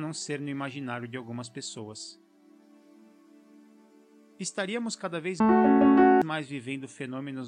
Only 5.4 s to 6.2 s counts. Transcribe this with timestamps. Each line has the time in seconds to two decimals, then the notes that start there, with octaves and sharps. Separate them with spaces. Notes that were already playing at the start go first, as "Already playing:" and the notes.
Already playing: A3
5.49 F#4
5.64 C#4
5.81 C#4
5.97 F#4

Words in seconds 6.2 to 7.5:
mais vivendo fenômenos